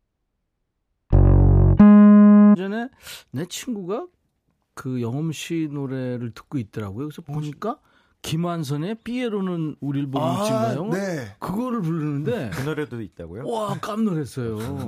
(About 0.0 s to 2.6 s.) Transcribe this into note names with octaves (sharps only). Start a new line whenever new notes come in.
F#1
G#3